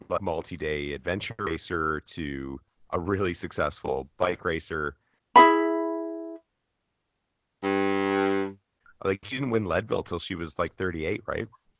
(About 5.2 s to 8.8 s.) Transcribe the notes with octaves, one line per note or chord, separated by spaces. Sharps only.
E4 G#4 E5 B5
G2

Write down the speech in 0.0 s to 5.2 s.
multi-day adventure racer to a really successful bike racer.